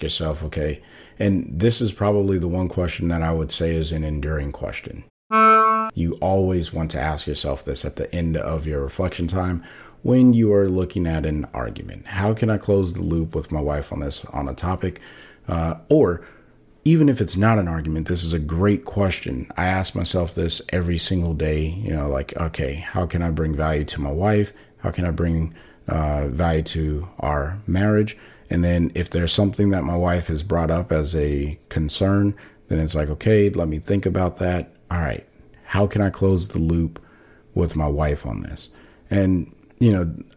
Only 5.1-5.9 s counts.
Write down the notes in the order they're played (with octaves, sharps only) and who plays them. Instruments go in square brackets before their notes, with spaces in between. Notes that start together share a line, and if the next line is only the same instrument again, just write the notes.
[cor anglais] A3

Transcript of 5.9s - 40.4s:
You always want to ask yourself this at the end of your reflection time when you are looking at an argument. How can I close the loop with my wife on this on a topic? Uh, or even if it's not an argument, this is a great question. I ask myself this every single day. You know, like, okay, how can I bring value to my wife? How can I bring uh, value to our marriage? And then if there's something that my wife has brought up as a concern, then it's like, okay, let me think about that. All right, how can I close the loop with my wife on this? And, you know,